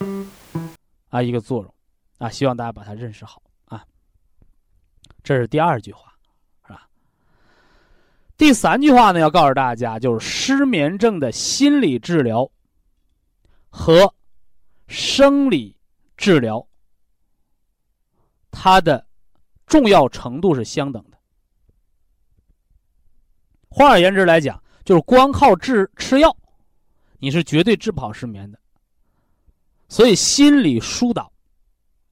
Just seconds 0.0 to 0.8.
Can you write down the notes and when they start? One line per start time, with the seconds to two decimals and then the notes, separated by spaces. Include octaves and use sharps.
0.01 G3
0.55 E3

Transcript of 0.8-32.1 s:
啊，一个作用，啊，希望大家把它认识好啊。这是第二句话，是吧？第三句话呢，要告诉大家，就是失眠症的心理治疗和生理治疗，它的重要程度是相等的。换而言之来讲，就是光靠治吃药，你是绝对治不好失眠的。所以心理疏导，